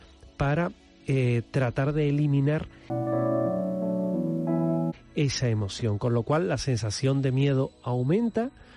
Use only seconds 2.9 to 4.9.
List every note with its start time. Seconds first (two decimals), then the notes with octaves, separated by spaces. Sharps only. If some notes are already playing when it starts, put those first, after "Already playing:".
Already playing: B2 A3 C#4 E4 D5 F#5
3.07 D5
3.12 B2 A3 C#4 E4 C#5 E5
3.46 F#3 A3 D4
3.81 F#3 A3 D4
4.14 E3 B3 E4
4.47 E3 B3 E4 E5 G#5